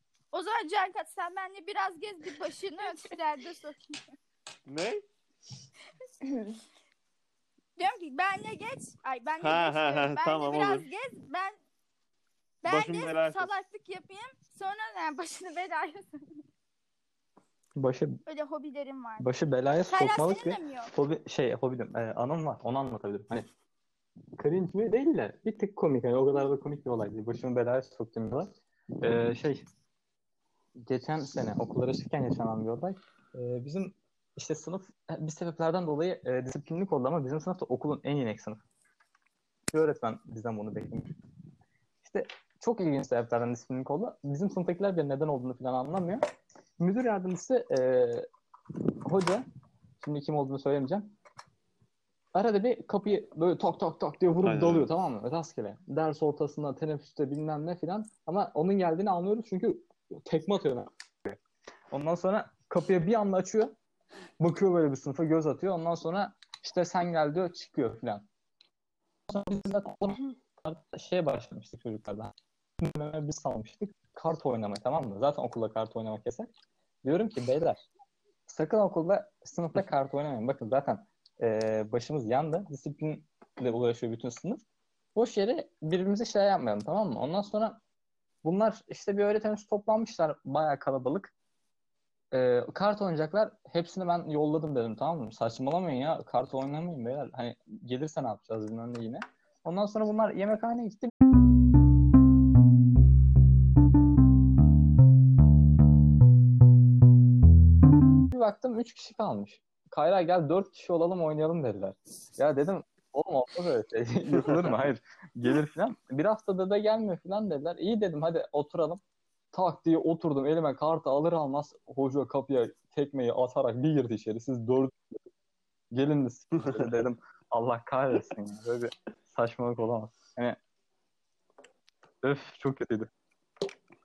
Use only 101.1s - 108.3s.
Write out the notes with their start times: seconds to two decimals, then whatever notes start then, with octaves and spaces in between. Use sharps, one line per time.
101.21 C4
101.33 C2 B3
101.74 C2 D4
102.13 C2 C4
102.55 B2
102.96 C2
103.36 C2
103.76 C2 D4
103.94 D4
104.17 C2 C4
104.58 D2
104.99 C3
105.38 D2
105.79 D2
106.21 B2
106.61 B2
107.02 B2
107.43 E2
107.83 D3 C4
107.92 D4
108.01 C4